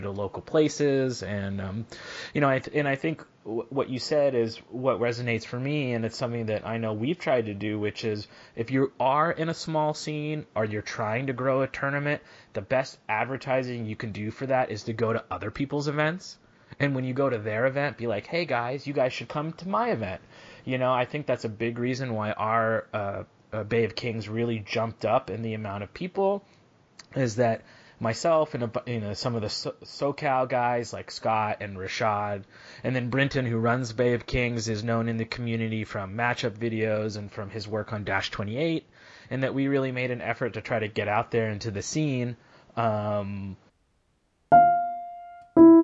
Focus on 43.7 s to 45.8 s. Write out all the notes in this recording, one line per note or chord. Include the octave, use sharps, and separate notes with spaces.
F5
E4